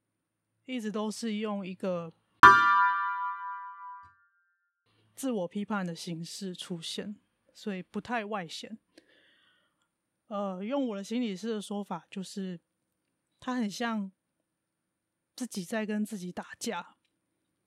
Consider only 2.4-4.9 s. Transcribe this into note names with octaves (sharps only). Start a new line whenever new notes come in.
B5 D6 F6 G6 A6